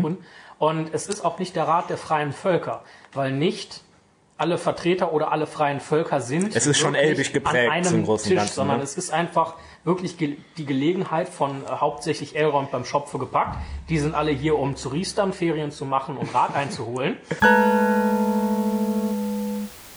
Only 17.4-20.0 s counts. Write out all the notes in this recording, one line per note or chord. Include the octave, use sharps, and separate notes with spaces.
G#3 A3 B4 A5 A#5 F#6 G#6